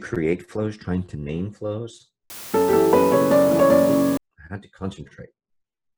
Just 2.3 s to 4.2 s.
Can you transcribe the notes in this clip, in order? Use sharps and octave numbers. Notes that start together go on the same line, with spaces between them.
F#2 A4
G4
E3 A4
F#2 B4
C#3 C#5
F#2 D5
E3
C#5
F#2 D5
C#3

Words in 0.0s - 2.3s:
create flows, trying to name flows,